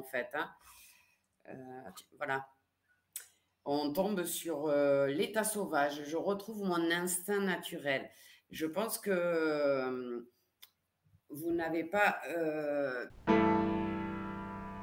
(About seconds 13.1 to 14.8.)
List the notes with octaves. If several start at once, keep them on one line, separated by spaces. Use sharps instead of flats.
G2 E3 A3 E4 A4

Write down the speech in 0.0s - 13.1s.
fait. Hein. voilà on tombe sur euh, l'état sauvage, je retrouve mon instinct naturel. Je pense que euh, vous n'avez pas euh,